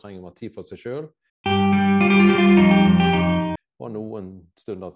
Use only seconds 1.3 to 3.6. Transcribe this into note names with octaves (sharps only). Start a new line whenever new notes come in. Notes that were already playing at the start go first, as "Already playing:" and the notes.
G2 G4
G3
G3 F4
G4
F4
G3 G4
F4
F2 D#4
G4
F2
G4
F2 D#4